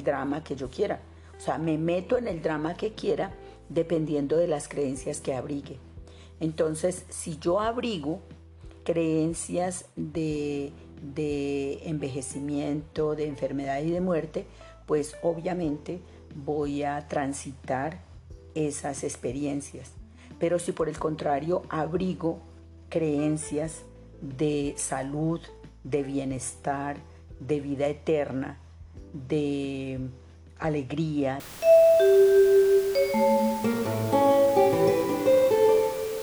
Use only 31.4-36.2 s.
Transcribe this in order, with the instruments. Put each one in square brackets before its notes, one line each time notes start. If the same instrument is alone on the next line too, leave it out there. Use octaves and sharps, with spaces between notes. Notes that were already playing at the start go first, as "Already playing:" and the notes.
[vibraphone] E5
G4
C#5
A3
[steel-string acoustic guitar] A#3
A2
C#4
G4
E3
B4
D4
C5
A4
D5